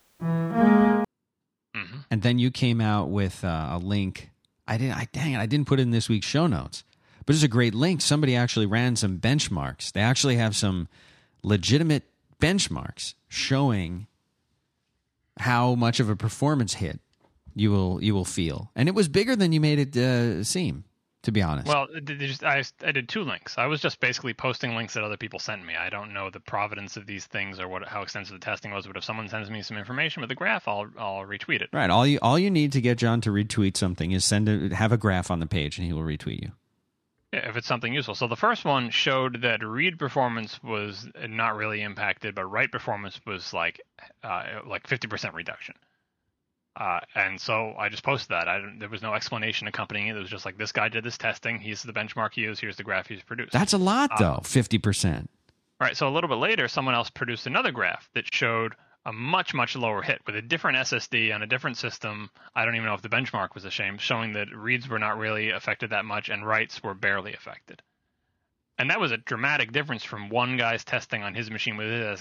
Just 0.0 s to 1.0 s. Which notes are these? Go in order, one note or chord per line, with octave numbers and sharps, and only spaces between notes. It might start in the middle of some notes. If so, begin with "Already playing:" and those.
E3
G#3 A#3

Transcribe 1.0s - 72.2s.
Mhm. and then you came out with uh, a link. I didn't. I dang it! I didn't put it in this week's show notes, but it's a great link. Somebody actually ran some benchmarks. They actually have some legitimate benchmarks showing how much of a performance hit you will you will feel, and it was bigger than you made it uh, seem. To be honest, Well, they- they just, I, I did two links. I was just basically posting links that other people sent me. I don't know the providence of these things or what how extensive the testing was, but if someone sends me some information with a graph, I'll I'll retweet it. Right. All you all you need to get John to retweet something is send a, have a graph on the page, and he will retweet you. If it's something useful. So the first one showed that read performance was not really impacted, but write performance was like uh, like 50% reduction. Uh, and so I just posted that. I there was no explanation accompanying it. It was just like this guy did this testing. He's the benchmark he used. Here's the graph he's produced. That's a lot, though. Fifty percent. All right, so a little bit later, someone else produced another graph that showed a much, much lower hit with a different SSD on a different system. I don't even know if the benchmark was same, showing that reads were not really affected that much and writes were barely affected. And that was a dramatic difference from one guy's testing on his machine with his